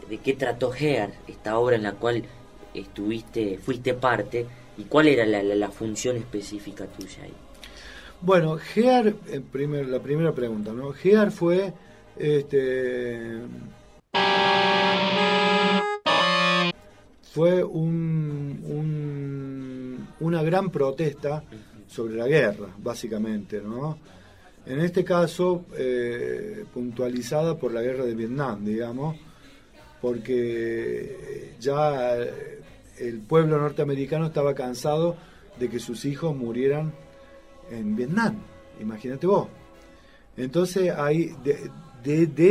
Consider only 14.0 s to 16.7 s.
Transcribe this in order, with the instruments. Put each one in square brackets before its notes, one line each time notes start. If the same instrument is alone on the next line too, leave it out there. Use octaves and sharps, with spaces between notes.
[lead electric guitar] F#3 G3 [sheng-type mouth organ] G4 G#5
[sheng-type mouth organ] G#4
[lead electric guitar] E3 D#4 [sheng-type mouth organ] C#5 D5 D#6
[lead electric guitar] F3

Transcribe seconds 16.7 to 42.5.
fue un, una gran protesta sobre la guerra, básicamente, ¿no? En este caso, eh, puntualizada por la guerra de Vietnam, digamos, porque ya el pueblo norteamericano estaba cansado de que sus hijos murieran en Vietnam, imagínate vos. Entonces ahí de,